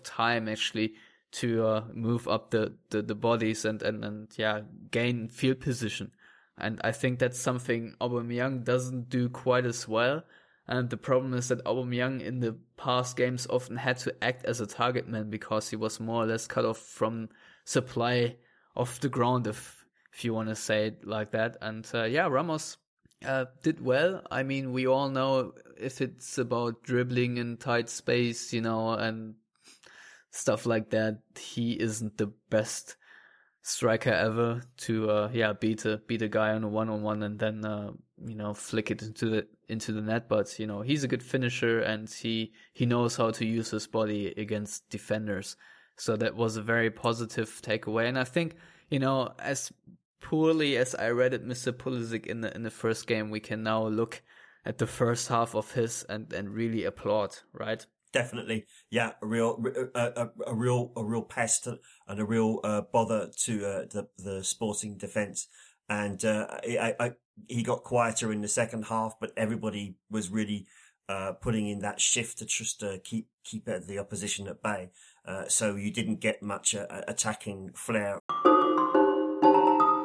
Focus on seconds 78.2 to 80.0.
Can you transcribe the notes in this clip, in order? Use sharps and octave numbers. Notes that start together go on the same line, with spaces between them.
D6
D#4 F#4 A4 C5 D#6
D6
C6
D#4 G4 C5
D#4 G4 C5 A5
A#5
A#5
D#6